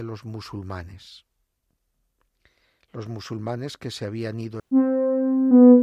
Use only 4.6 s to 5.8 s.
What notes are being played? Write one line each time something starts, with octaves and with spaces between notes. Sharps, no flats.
C4
B3